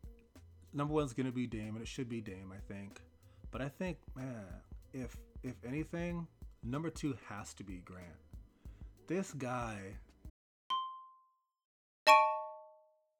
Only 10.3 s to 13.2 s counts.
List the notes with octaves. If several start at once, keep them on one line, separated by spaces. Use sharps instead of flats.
C6
D#5 A5 C#6 D7 D#7